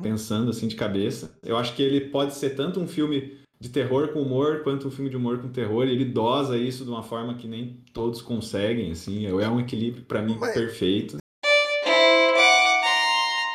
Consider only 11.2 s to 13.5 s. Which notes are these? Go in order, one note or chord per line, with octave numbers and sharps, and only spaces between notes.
D5
E4 C5
F#5 D6
A#5 C6